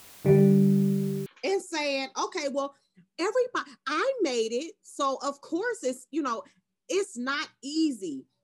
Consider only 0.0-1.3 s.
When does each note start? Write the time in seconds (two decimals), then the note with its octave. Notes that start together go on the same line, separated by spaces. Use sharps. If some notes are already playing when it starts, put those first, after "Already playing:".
0.25 D3 G3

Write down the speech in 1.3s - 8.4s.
and saying, okay, well, everybody, I made it. So, of course, it's, you know, it's not easy.